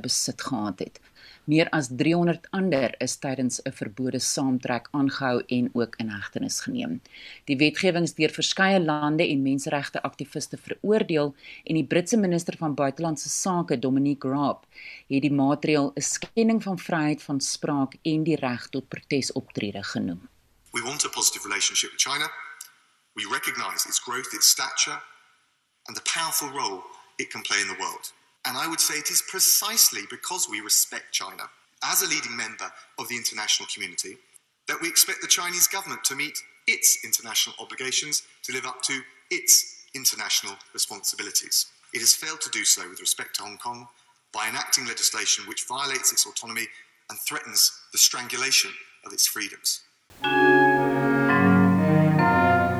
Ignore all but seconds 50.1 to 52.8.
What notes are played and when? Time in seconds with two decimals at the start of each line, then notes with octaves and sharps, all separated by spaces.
50.24 C#3 D4 F#4 G#5
50.74 A#3
51.29 G#2 F#3 C#4
51.75 D#3
52.19 F#2 B2 C4 F4 C5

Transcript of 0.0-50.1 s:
besit gehad het. Meer as 300 ander is tydens 'n verbode saamtrek aangehou en ook in hegtenis geneem. Die wetgewing is deur verskeie lande en menseregte aktiviste veroordeel en die Britse minister van buitelandse sake, Dominic Raab, het die maatreël 'n skending van vryheid van spraak en die reg tot protesoptrede genoem. We want a positive relationship with China. We recognize its growth, its stature, and the powerful role it can play in the world. And I would say it is precisely because we respect China as a leading member of the international community that we expect the Chinese government to meet its international obligations to live up to its international responsibilities. It has failed to do so with respect to Hong Kong by enacting legislation which violates its autonomy and threatens the strangulation of its freedoms.